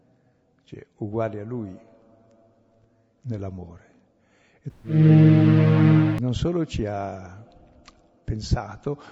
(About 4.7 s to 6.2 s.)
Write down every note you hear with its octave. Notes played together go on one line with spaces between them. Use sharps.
A2 D#3